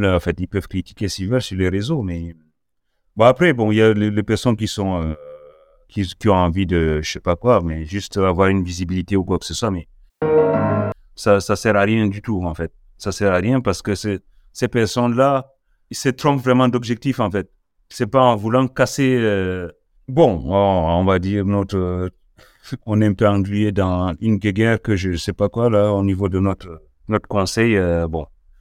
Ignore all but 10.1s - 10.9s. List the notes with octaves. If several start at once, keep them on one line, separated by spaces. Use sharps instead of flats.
D#3 A#4
C#4 E5
G#2 E5
G#3